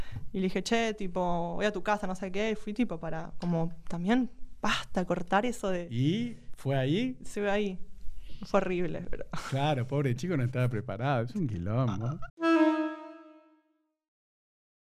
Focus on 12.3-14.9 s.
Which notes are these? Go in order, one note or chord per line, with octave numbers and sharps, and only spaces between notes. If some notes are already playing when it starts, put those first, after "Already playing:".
E4
D#4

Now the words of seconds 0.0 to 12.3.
y le dije, che, tipo, voy a tu casa, no sé qué. Y fui, tipo, para, como, también, basta, cortar eso de... ¿Y fue ahí? Se ve ahí. Fue horrible, pero... Claro, pobre chico no estaba preparado, es un quilombo.